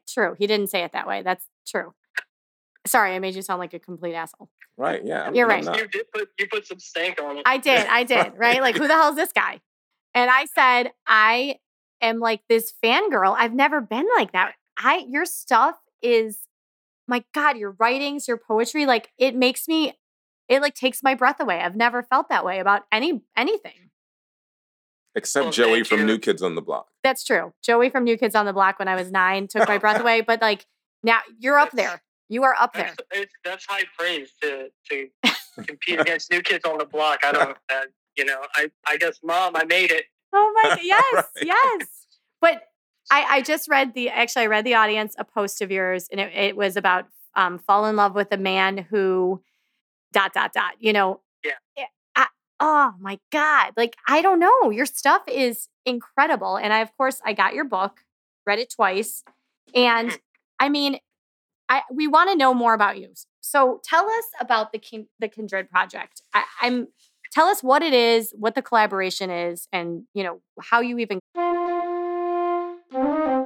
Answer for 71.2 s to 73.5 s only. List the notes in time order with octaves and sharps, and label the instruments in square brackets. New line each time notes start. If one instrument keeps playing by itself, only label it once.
[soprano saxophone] F4
F4
F4
F4
C4
D4
D#4
C4